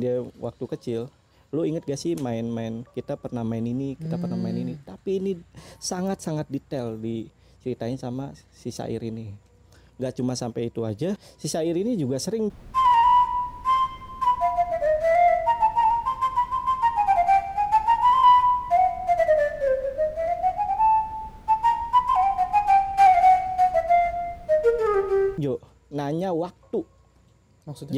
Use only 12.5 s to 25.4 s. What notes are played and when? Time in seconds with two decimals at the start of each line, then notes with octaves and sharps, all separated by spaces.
12.75 C6
12.85 B5
12.94 A#5
13.03 B5
13.65 C6
14.21 C6
14.25 B5
14.40 F5
14.56 F5
14.71 E5
14.81 D5
14.86 D#5
15.01 E5
15.15 F5
15.28 E5
15.46 A#5
15.61 A5
15.76 A#5
15.83 A5
15.90 A#5
16.05 C6
16.21 C6
16.36 B5
16.51 C6
16.67 C6
16.82 A#5
16.96 G#5
17.06 G5
17.16 F5
17.26 G5
17.56 G#5
17.72 A5
17.86 A#5
18.02 B5
18.13 C6
18.23 B5
18.70 F5
18.76 F#5
19.07 F5
19.17 E5
19.27 D#5
19.37 D5
19.60 C#5
19.67 C5
19.82 C#5
19.97 D#5
20.16 E5
20.27 F5
20.42 F#5
20.57 G#5
20.68 G5
20.78 A5
21.48 A5
21.63 A#5
21.93 B5
22.08 C6
22.15 F#5
22.22 G5
22.38 F#5
22.52 G#5
22.67 G5
22.98 G5
23.06 F#5
23.14 F5
23.21 F#5
23.58 F#5
23.74 E5
23.88 F5
24.48 D#5
24.63 A#4
24.78 A4
24.86 G#4
24.94 G4
25.08 G4